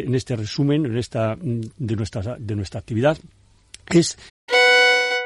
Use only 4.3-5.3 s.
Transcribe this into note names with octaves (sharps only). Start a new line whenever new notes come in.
B4 F#5